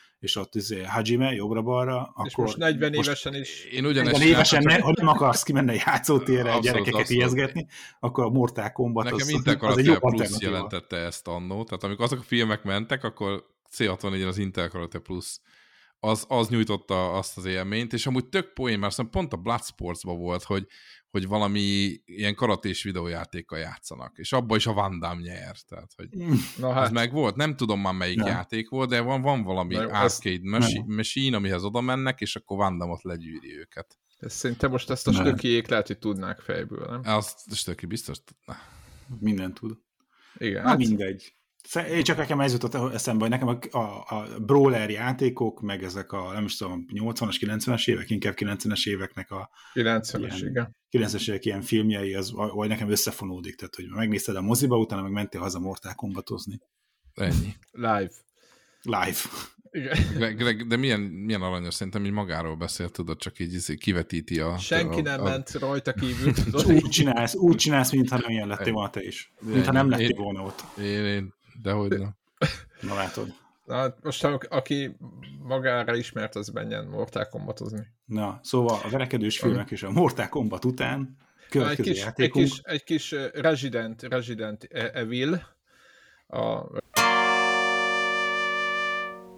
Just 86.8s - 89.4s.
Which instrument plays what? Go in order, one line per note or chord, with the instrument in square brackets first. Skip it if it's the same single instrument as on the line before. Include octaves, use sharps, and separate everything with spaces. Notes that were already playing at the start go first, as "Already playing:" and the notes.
[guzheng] F#3 A#3 C6 [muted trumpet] D5